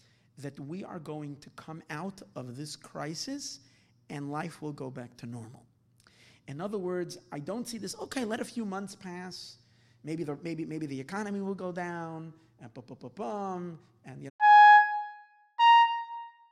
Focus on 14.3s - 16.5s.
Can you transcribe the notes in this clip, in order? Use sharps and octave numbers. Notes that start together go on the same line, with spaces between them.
G#5
A#5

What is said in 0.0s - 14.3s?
that we are going to come out of this crisis and life will go back to normal. In other words, I don't see this, okay, let a few months pass. Maybe the, maybe, maybe the economy will go down, and, bum, bum, bum, and you